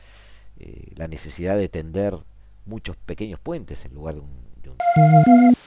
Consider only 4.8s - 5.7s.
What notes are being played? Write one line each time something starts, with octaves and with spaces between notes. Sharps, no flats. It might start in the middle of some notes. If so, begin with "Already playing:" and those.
Already playing: F5
D#3
B3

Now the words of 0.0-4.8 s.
eh, la necesidad de tender muchos pequeños puentes en lugar de,